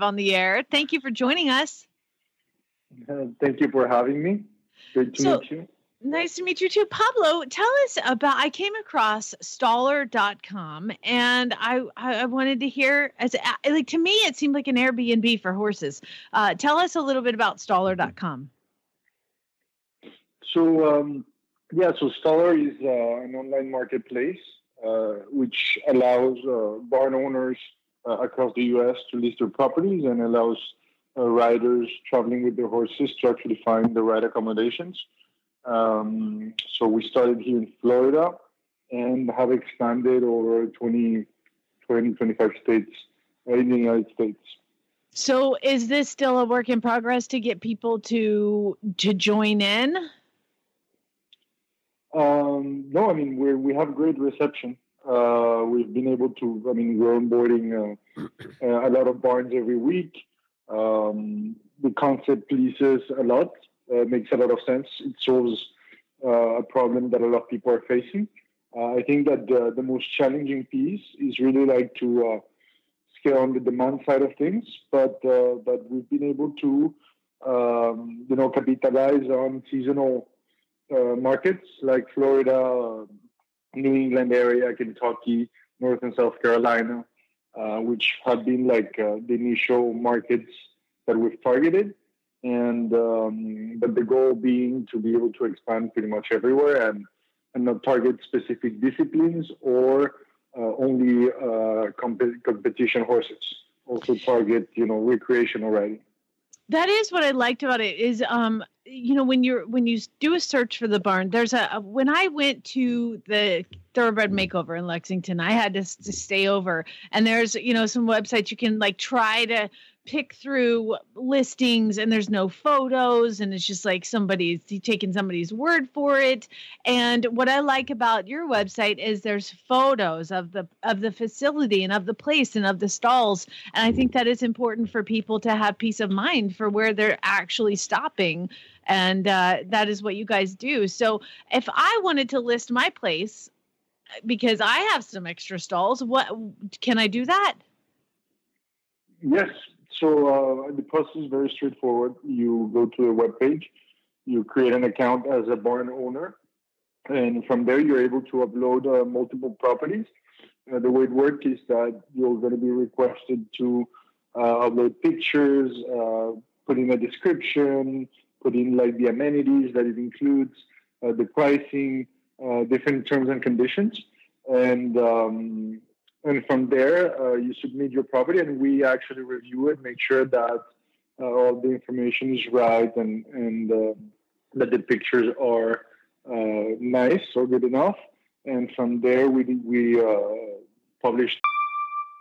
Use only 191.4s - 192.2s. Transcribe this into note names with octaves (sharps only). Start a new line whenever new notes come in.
D6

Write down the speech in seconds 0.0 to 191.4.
on the air. Thank you for joining us. Uh, thank you for having me. Great to So- meet you. Nice to meet you too. Pablo, tell us about I came across staller.com and I, I wanted to hear as like to me it seemed like an Airbnb for horses. Uh, tell us a little bit about staller.com. So um, yeah, so Staller is uh, an online marketplace uh, which allows uh, barn owners uh, across the U.S. to list their properties and allows uh, riders traveling with their horses to actually find the right accommodations. Um, so we started here in Florida and have expanded over 20, 20 25 states in the United States. So is this still a work in progress to get people to to join in? Um, no, I mean we we have great reception. Uh, we've been able to. I mean, we're onboarding uh, a lot of barns every week. Um, the concept pleases a lot. Uh, makes a lot of sense. It solves uh, a problem that a lot of people are facing. Uh, I think that the, the most challenging piece is really like to uh, scale on the demand side of things, but but we've been able to um, you know capitalize on seasonal markets like Florida, New England area, Kentucky, North and South Carolina, uh, which have been like uh, the initial markets that we've targeted. And um, but the goal being to be able to expand pretty much everywhere and and not target specific disciplines or uh, only uh, comp- competition horses. Also target you know recreational riding that is what I liked about it is um you know when you're when you do a search for the barn there's a, when I went to the thoroughbred makeover in Lexington I had to, to stay over. And there's you know some websites you can like try to pick through listings and there's no photos and it's just like somebody's taking somebody's word for it. And what i like about your website is there's photos of the of the facility and of the place and of the stalls. And i think that is important for people to have peace of mind for where they're actually stopping and uh, that is what you guys do so if i wanted to list my place because i have some extra stalls what can i do that yes so uh, the process is very straightforward. You go to a web page, you create an account as a barn owner, and from there you're able to upload uh, multiple properties. Uh, the way it works is that you're going to be requested to uh, upload pictures, uh, put in a description, put in like the amenities that it includes, uh, the pricing, different terms and conditions, and um, and from there uh, you submit your property and we actually review it make sure that uh, all the information is right and and uh, that the pictures are uh, nice or good enough. And from there we we uh, publish